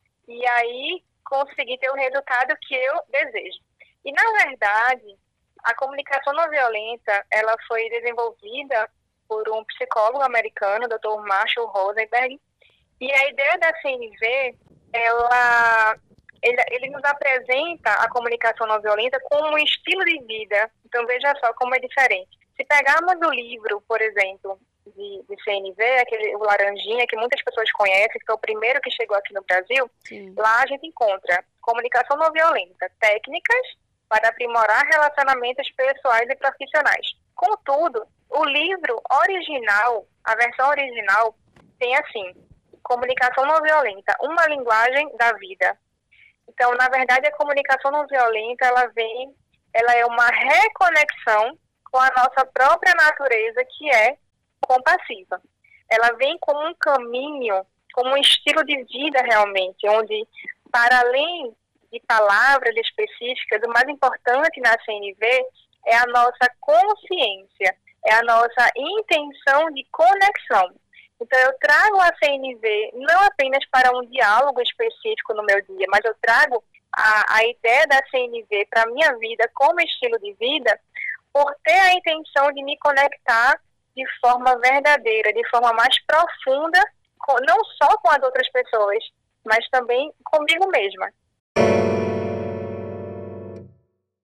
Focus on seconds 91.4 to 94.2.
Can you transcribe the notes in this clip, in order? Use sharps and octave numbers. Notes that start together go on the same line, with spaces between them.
G2 A#2 C#3 F#3 G3 A3